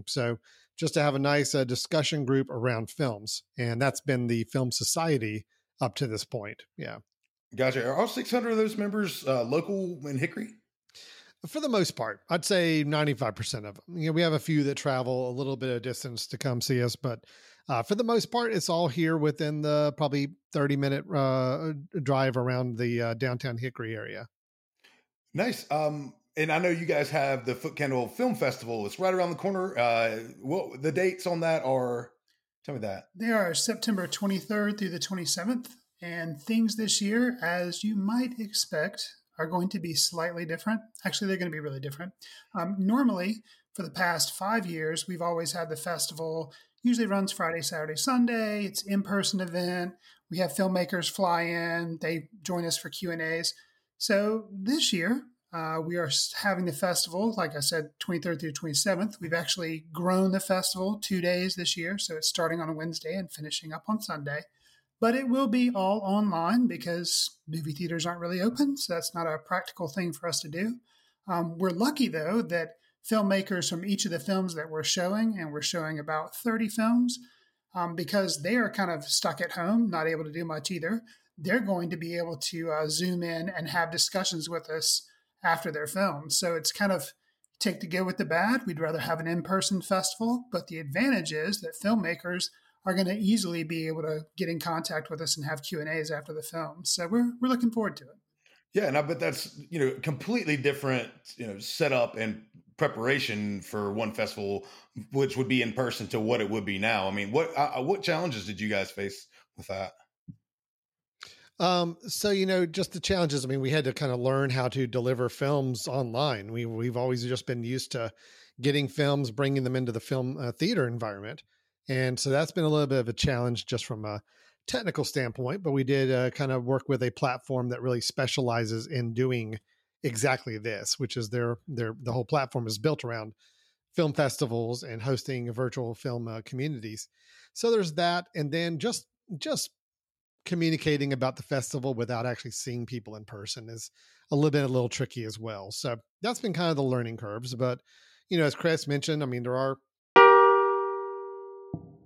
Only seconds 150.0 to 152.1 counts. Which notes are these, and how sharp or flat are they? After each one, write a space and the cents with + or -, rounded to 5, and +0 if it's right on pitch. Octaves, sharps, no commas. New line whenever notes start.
G4 +0 A#4 +30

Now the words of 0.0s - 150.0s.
So just to have a nice uh, discussion group around films, and that's been the Film Society up to this point. Yeah, gotcha. Are all six hundred of those members uh, local in Hickory? For the most part, I'd say ninety-five percent of them. You know, we have a few that travel a little bit of distance to come see us, but uh, for the most part, it's all here within the probably thirty-minute uh, drive around the uh, downtown Hickory area. Nice. Um, and I know you guys have the Foot Candle Film Festival. It's right around the corner. Uh, what the dates on that are? Tell me that. They are September 23rd through the 27th. And things this year, as you might expect, are going to be slightly different. Actually, they're going to be really different. Um, normally, for the past five years, we've always had the festival. Usually runs Friday, Saturday, Sunday. It's in-person event. We have filmmakers fly in. They join us for Q and A's. So this year, uh, we are having the festival, like I said, 23rd through 27th. We've actually grown the festival two days this year. So it's starting on a Wednesday and finishing up on Sunday. But it will be all online because movie theaters aren't really open. So that's not a practical thing for us to do. Um, we're lucky, though, that filmmakers from each of the films that we're showing, and we're showing about 30 films, um, because they are kind of stuck at home, not able to do much either. They're going to be able to uh, zoom in and have discussions with us after their films. So it's kind of take the good with the bad. We'd rather have an in-person festival, but the advantage is that filmmakers are going to easily be able to get in contact with us and have Q and A's after the film. So we're we're looking forward to it. Yeah, and I bet that's you know completely different you know setup and preparation for one festival, which would be in person to what it would be now. I mean, what uh, what challenges did you guys face with that? Um, so you know, just the challenges. I mean, we had to kind of learn how to deliver films online. We we've always just been used to getting films, bringing them into the film uh, theater environment, and so that's been a little bit of a challenge just from a technical standpoint. But we did uh, kind of work with a platform that really specializes in doing exactly this, which is their their the whole platform is built around film festivals and hosting virtual film uh, communities. So there's that, and then just just communicating about the festival without actually seeing people in person is a little bit a little tricky as well. So that's been kind of the learning curves, but you know, as Chris mentioned, I mean, there are